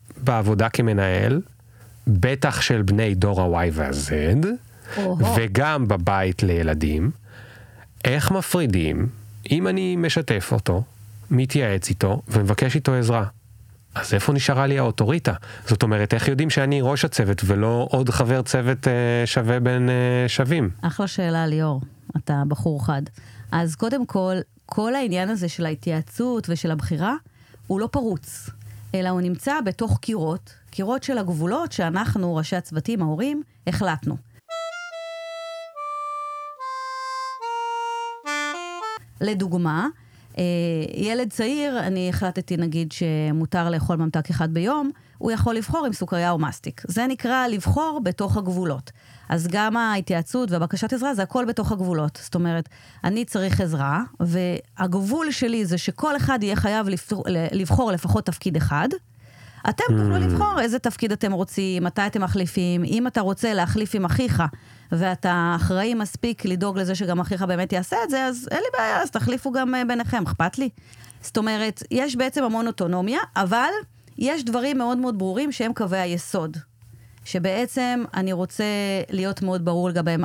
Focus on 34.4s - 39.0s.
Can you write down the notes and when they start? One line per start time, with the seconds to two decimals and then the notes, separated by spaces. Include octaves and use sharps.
34.50 E5
34.71 F5
34.92 E5
35.75 D5
36.59 C5
37.42 A#4
38.26 D4
38.54 F4
38.81 A4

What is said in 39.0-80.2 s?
לדוגמה, אה, ילד צעיר, אני החלטתי נגיד שמותר לאכול ממתק אחד ביום, הוא יכול לבחור עם סוכריה או מסטיק. זה נקרא לבחור בתוך הגבולות. אז גם ההתייעצות והבקשת עזרה זה הכל בתוך הגבולות. זאת אומרת, אני צריך עזרה, והגבול שלי זה שכל אחד יהיה חייב לבחור, לבחור לפחות תפקיד אחד. אתם תוכלו לבחור איזה תפקיד אתם רוצים, מתי אתם מחליפים. אם אתה רוצה להחליף עם אחיך, ואתה אחראי מספיק לדאוג לזה שגם אחיך באמת יעשה את זה, אז אין לי בעיה, אז תחליפו גם אה, ביניכם, אכפת לי? זאת אומרת, יש בעצם המון אוטונומיה, אבל יש דברים מאוד מאוד ברורים שהם קווי היסוד. שבעצם אני רוצה להיות מאוד ברור לגביהם.